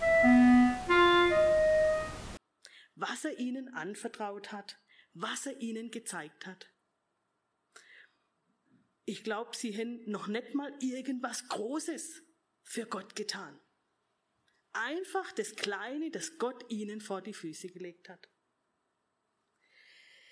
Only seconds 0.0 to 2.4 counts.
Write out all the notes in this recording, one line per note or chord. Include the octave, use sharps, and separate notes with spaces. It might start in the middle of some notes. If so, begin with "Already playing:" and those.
E5
B3
F4
D#5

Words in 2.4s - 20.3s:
was er ihnen anvertraut hat, was er ihnen gezeigt hat. Ich glaube, sie haben noch nicht mal irgendwas Großes für Gott getan. Einfach das Kleine, das Gott ihnen vor die Füße gelegt hat.